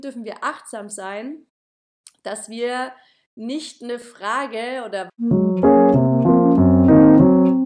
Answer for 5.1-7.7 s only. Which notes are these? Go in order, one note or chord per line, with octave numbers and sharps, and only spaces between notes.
A#3
F#3 G#3
F3
A#3 C#4 G#4 C#5
F#3
C3 A#3
A#3
F3 A#3 C4
C#4
F#2 C4
D#3 A#3 D#4
F#3